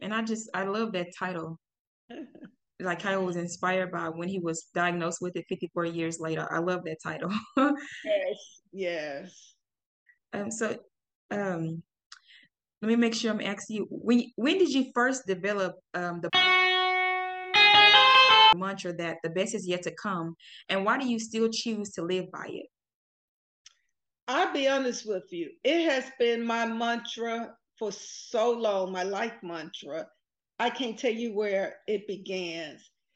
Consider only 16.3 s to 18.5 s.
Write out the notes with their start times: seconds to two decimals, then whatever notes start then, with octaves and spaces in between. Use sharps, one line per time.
16.34 F#4
17.55 G#4
17.75 G#4
17.95 C5
18.15 C5
18.30 A4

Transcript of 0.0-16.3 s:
And I just, I love that title. like I was inspired by when he was diagnosed with it 54 years later. I love that title. yes, yes. Um, so um, let me make sure I'm asking you when when did you first develop um, the